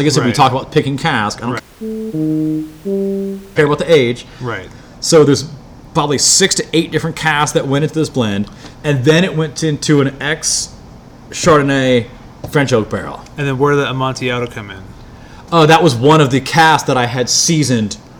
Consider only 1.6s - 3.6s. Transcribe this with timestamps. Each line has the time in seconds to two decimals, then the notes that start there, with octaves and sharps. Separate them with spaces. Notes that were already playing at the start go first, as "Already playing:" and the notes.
1.81 A3
2.13 D#3
2.86 G3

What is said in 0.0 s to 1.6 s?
I guess if we Right. talk about picking cask, I don't Right.